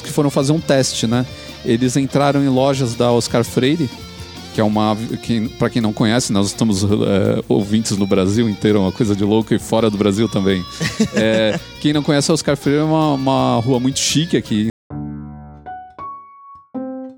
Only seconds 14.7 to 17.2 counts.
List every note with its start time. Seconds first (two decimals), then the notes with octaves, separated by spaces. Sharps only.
14.90 D2
15.66 F#5
15.99 C#6
16.74 C4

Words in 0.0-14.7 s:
que foram fazer um teste, né? Eles entraram em lojas da Oscar Freire, que é uma. Que, para quem não conhece, nós estamos é, ouvintes no Brasil inteiro, é uma coisa de louco, e fora do Brasil também. É, quem não conhece a Oscar Freire é uma, uma rua muito chique aqui em